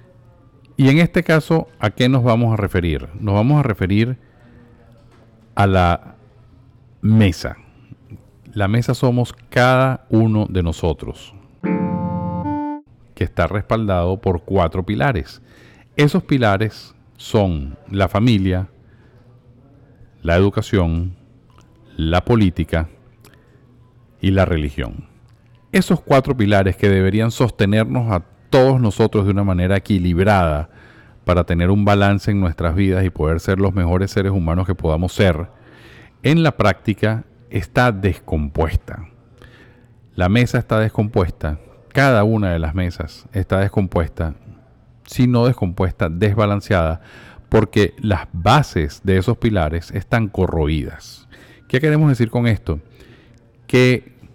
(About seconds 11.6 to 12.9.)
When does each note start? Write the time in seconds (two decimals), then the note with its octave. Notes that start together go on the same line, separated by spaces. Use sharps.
11.64 F#2 A2 D3 F3
12.44 D4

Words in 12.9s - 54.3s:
que está respaldado por cuatro pilares. Esos pilares son la familia, la educación, la política y la religión esos cuatro pilares que deberían sostenernos a todos nosotros de una manera equilibrada para tener un balance en nuestras vidas y poder ser los mejores seres humanos que podamos ser, en la práctica está descompuesta. La mesa está descompuesta, cada una de las mesas está descompuesta, si no descompuesta, desbalanceada, porque las bases de esos pilares están corroídas. ¿Qué queremos decir con esto? Que